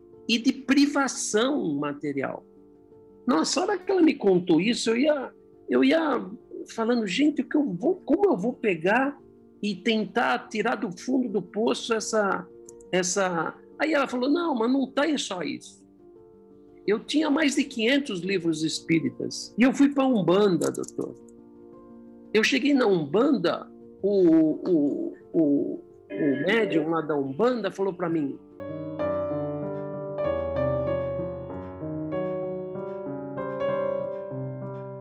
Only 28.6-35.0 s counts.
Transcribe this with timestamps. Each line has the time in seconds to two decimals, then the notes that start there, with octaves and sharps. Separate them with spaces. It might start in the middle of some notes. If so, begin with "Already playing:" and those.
Already playing: G2 C#5
28.68 D#3
28.99 F#2 D5
29.31 D3
29.62 G3
29.93 G3
30.18 D5
30.24 E2 C#5
30.55 C3 D5
30.86 F3 C#5
31.19 F3
31.50 F#2
31.81 D#3
32.12 F#3 C#5
32.43 F#3
32.75 G3
33.06 C#3
33.37 G3 C5
33.60 C#5
33.68 G3 C5
34.00 G3
34.31 C3
34.62 G3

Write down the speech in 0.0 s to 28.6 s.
e de privação material. Nossa, a hora que ela me contou isso, eu ia, eu ia falando, gente, o que eu vou, como eu vou pegar e tentar tirar do fundo do poço essa, essa. Aí ela falou, não, mas não tem só isso. Eu tinha mais de 500 livros espíritas e eu fui para Umbanda, doutor. Eu cheguei na Umbanda, o, o, o, o médium lá da Umbanda falou para mim: